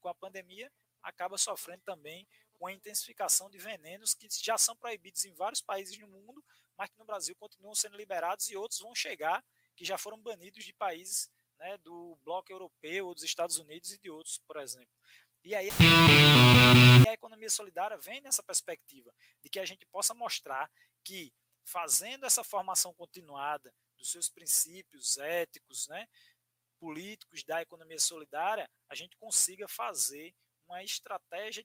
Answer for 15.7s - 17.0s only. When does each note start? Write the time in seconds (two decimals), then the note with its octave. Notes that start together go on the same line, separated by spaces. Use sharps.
15.81 E3
16.08 D3
16.35 B2
16.54 B2
16.74 B2